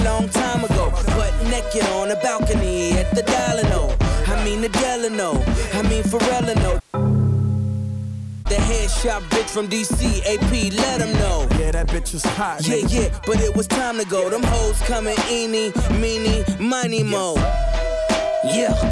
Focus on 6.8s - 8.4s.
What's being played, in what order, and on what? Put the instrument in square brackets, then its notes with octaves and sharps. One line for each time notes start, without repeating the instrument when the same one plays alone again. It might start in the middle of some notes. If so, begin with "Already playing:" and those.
[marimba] G2 C3 G#3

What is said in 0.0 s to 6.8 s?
long time ago. But naked on the balcony at the Delano. I mean the Delano. I mean Pharrellino.